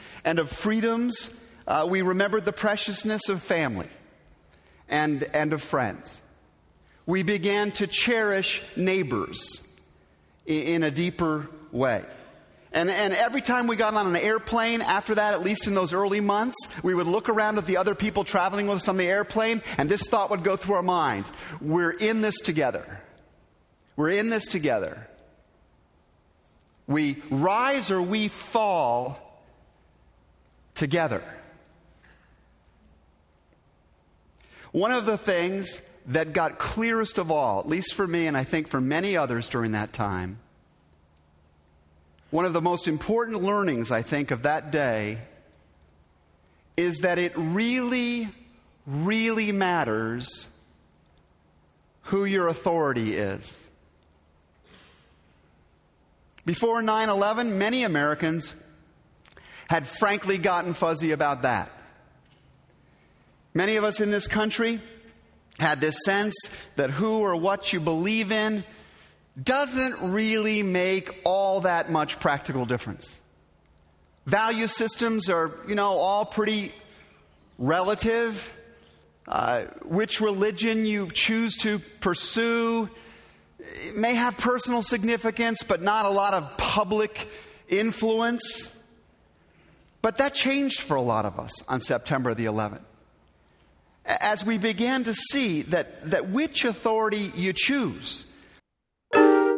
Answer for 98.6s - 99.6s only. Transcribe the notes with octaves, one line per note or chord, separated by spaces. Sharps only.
D#4 G4 G#4 A#4 D5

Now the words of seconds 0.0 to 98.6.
and of freedoms. Uh, we remembered the preciousness of family and, and of friends. We began to cherish neighbors in, in a deeper way. And, and every time we got on an airplane after that, at least in those early months, we would look around at the other people traveling with us on the airplane, and this thought would go through our minds We're in this together. We're in this together. We rise or we fall together. One of the things that got clearest of all, at least for me and I think for many others during that time, one of the most important learnings, I think, of that day is that it really, really matters who your authority is. Before 9 11, many Americans had frankly gotten fuzzy about that. Many of us in this country had this sense that who or what you believe in doesn't really make all that much practical difference. Value systems are, you know, all pretty relative. Uh, which religion you choose to pursue may have personal significance, but not a lot of public influence. But that changed for a lot of us on September the 11th as we began to see that, that which authority you choose,